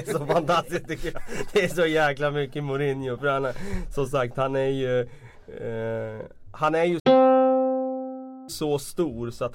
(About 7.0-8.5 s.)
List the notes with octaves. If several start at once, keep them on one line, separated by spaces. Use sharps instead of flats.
C4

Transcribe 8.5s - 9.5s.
så stor så att